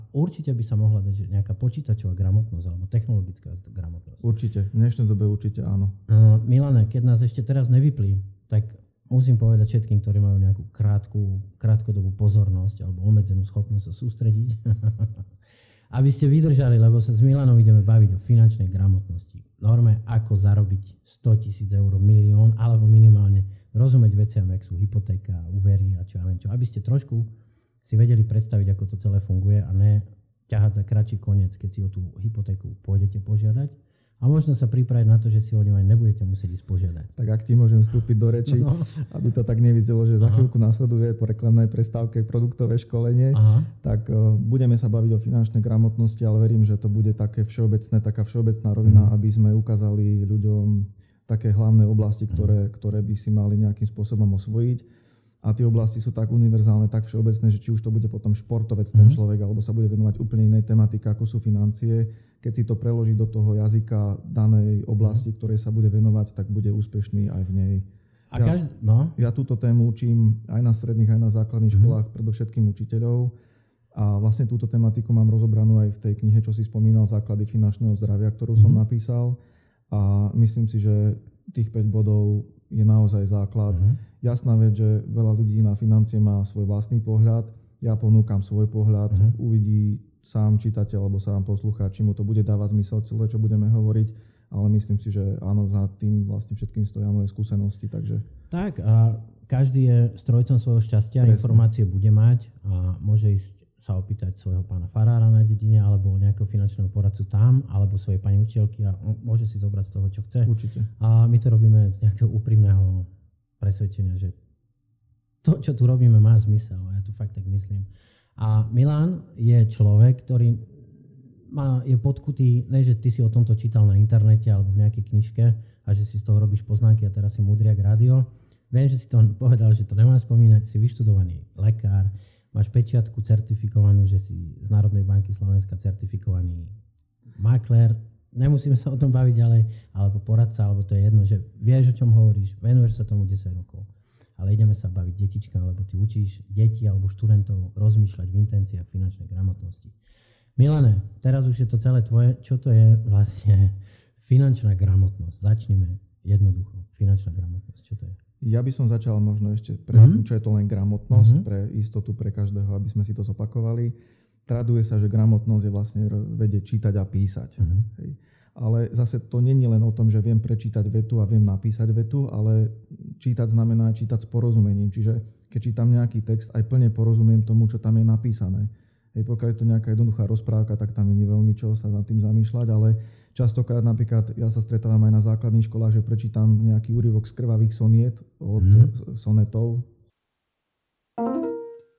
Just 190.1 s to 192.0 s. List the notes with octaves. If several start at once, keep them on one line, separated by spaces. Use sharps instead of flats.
A#3
C4
E4
A#4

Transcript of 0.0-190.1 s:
určite by sa mohla dať že nejaká počítačová gramotnosť alebo technologická gramotnosť. Určite, v dnešnej dobe určite áno. Uh, Milane, keď nás ešte teraz nevyplí, tak musím povedať všetkým, ktorí majú nejakú krátku, krátkodobú pozornosť alebo obmedzenú schopnosť sa sústrediť, aby ste vydržali, lebo sa s Milanom ideme baviť o finančnej gramotnosti. Norme, ako zarobiť 100 tisíc eur, milión alebo minimálne rozumieť veciam, jak sú hypotéka, úvery a čo ja viem čo. Aby ste trošku si vedeli predstaviť, ako to celé funguje a ne ťahať za kratší koniec, keď si o tú hypotéku pôjdete požiadať. A možno sa pripraviť na to, že si o ňu aj nebudete musieť ísť požiadať. Tak ak ti môžem vstúpiť do reči, no. aby to tak nevyzelo, že Aha. za chvíľku nasleduje po reklamnej prestávke produktové školenie, Aha. tak uh, budeme sa baviť o finančnej gramotnosti, ale verím, že to bude také všeobecné, taká všeobecná rovina, mm. aby sme ukázali ľuďom také hlavné oblasti, mhm. ktoré, ktoré by si mali nejakým spôsobom osvojiť. A tie oblasti sú tak univerzálne, tak všeobecné, že či už to bude potom športovec ten mhm. človek, alebo sa bude venovať úplne inej tematike, ako sú financie. Keď si to preloží do toho jazyka danej oblasti, mhm. ktorej sa bude venovať, tak bude úspešný aj v nej. A ja, každý, no? ja túto tému učím aj na stredných, aj na základných mm-hmm. školách, predovšetkým učiteľov. A vlastne túto tematiku mám rozobranú aj v tej knihe, čo si spomínal, Základy finančného zdravia, ktorú som mm-hmm. napísal. A myslím si, že tých 5 bodov je naozaj základ. Uh-huh. Jasná vec, že veľa ľudí na financie má svoj vlastný pohľad. Ja ponúkam svoj pohľad. Uh-huh. Uvidí sám čitateľ alebo sám poslucháč, či mu to bude dávať zmysel celé, čo budeme hovoriť. Ale myslím si, že áno, za tým vlastne všetkým stoja moje skúsenosti. Takže... Tak a každý je strojcom svojho šťastia, Presne. informácie bude mať a môže ísť sa opýtať svojho pána farára na dedine alebo nejakého finančného poradcu tam, alebo svojej pani učiteľky a môže si zobrať z toho, čo chce. Určite. A my to robíme z nejakého úprimného presvedčenia, že to, čo tu robíme, má zmysel. Ja tu fakt tak myslím. A Milan je človek, ktorý má, je podkutý, ne, že ty si o tomto čítal na internete alebo v nejakej knižke a že si z toho robíš poznámky a teraz si mudriak rádio. Viem, že si to povedal, že to nemá spomínať, si vyštudovaný lekár, máš pečiatku certifikovanú, že si z Národnej banky Slovenska certifikovaný makler, nemusíme sa o tom baviť ďalej, alebo poradca, alebo to je jedno, že vieš, o čom hovoríš, venuješ sa tomu 10 rokov. Ale ideme sa baviť detička, lebo ty učíš deti alebo študentov rozmýšľať v intenciách finančnej gramotnosti. Milane, teraz už je to celé tvoje. Čo to je vlastne finančná gramotnosť? Začneme jednoducho. Finančná gramotnosť, čo to je? Ja by som začal možno ešte pre mm-hmm. čo je to len gramotnosť, mm-hmm. pre istotu pre každého, aby sme si to zopakovali. Traduje sa, že gramotnosť je vlastne vedieť čítať a písať. Mm-hmm. Hej. Ale zase to není len o tom, že viem prečítať vetu a viem napísať vetu, ale čítať znamená čítať s porozumením. Čiže keď čítam nejaký text, aj plne porozumiem tomu, čo tam je napísané. Hej, pokiaľ je to nejaká jednoduchá rozprávka, tak tam nie veľmi čo sa nad tým zamýšľať, ale Častokrát napríklad ja sa stretávam aj na základných školách, že prečítam nejaký úryvok z krvavých soniet od mm. sonetov,